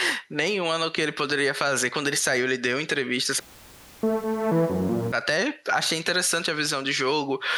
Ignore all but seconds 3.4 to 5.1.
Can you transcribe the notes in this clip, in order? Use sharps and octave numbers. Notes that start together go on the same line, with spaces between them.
A3
A3
E3
F#2
A#2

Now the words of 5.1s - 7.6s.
Até achei interessante a visão de jogo,